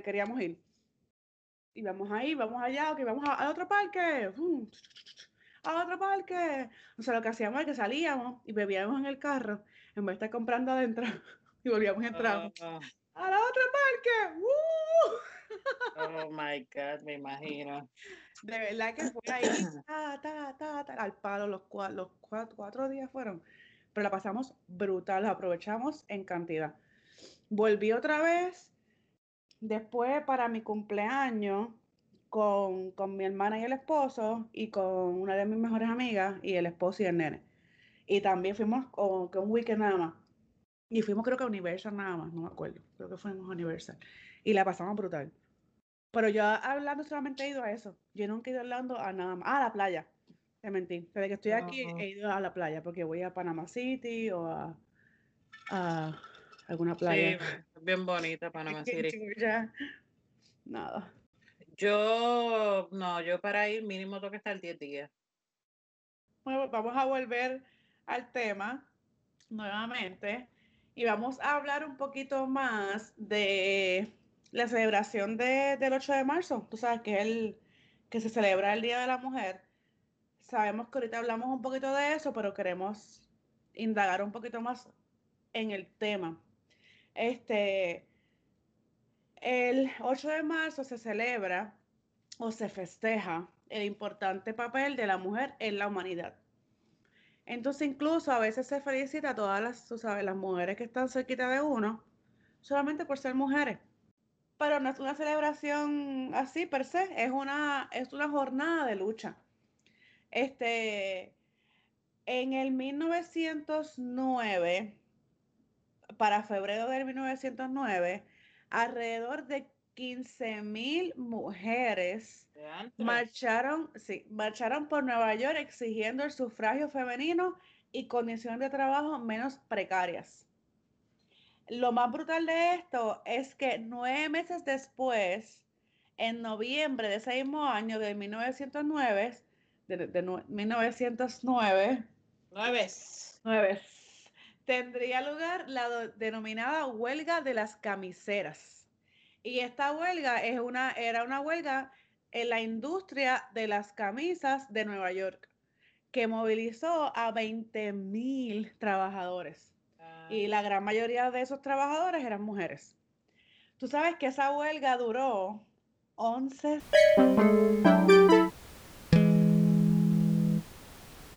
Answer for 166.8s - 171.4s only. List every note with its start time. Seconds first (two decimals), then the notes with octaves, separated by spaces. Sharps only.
166.93 D5 D#5 G#6 B6 C#7
167.17 G3 C4
167.37 G#3 A3 G#4 A4
167.85 F#3 D4 E4 G5
168.08 G4 G6 A6 D7
168.29 E4 A4 B5
169.13 E3 G#3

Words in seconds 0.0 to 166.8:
queríamos ir. Y vamos ahí, vamos allá, ok, vamos a, otro parque. a otro parque. O sea, lo que hacíamos es que salíamos y bebíamos en el carro en vez de estar comprando adentro y volvíamos a entrar. Oh a la otra parque. Oh my God, me imagino. De verdad que fue ahí, ta, ta, ta, al palo, los, los cuatro, cuatro, días fueron. Pero la pasamos brutal, la aprovechamos en cantidad. Volví otra vez después para mi cumpleaños con, con mi hermana y el esposo y con una de mis mejores amigas y el esposo y el nene. Y también fuimos con, con un weekend nada más Y fuimos creo que a Universal nada más, no me acuerdo. Creo que fuimos a Universal. Y la pasamos brutal. Pero yo hablando solamente he ido a eso. Yo nunca he ido hablando a nada más. Ah, a la playa. Te mentí. Desde que estoy aquí he ido a la playa porque voy a Panama City o a, alguna playa. Sí, bien bonita Panama City. Nada. Yo, no, yo para ir mínimo tengo que estar 10 días. Bueno, vamos a volver al tema nuevamente y vamos a hablar un poquito más de la celebración del 8 de marzo. Tú sabes que es el que se celebra el Día de la Mujer. Sabemos que ahorita hablamos un poquito de eso, pero queremos indagar un poquito más en el tema. Este, el 8 de marzo se celebra o se festeja el importante papel de la mujer en la humanidad. Entonces, incluso a veces se felicita a todas las, sabes, las mujeres que están cerquita de uno, solamente por ser mujeres. Pero no es una celebración así per se, es una, es una jornada de lucha. Este, en el 1909, para febrero del 1909, alrededor de 15 mil mujeres marcharon, sí, marcharon por Nueva York exigiendo el sufragio femenino y condiciones de trabajo menos precarias. Lo más brutal de esto es que nueve meses después, en noviembre de ese mismo año de 1909, de, 1909, nueve, tendría lugar la denominada huelga de las camiseras y esta huelga es una, era una huelga en la industria de las camisas de Nueva York, que movilizó a 20 mil trabajadores. Y la gran mayoría de esos trabajadores eran mujeres. Tú sabes que esa huelga duró 11